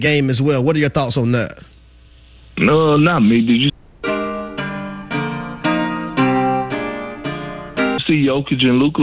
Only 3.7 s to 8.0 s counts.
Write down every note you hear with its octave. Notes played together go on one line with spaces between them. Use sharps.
G#3 D4 G4 A#4
D3 G3 D4
D3 F3 A#3
F3 A#3 D#4
C3 G3 C4 G4
A#2 G#3 D4
D3 F3 G#3 D4
G#3 C4 G4 A#4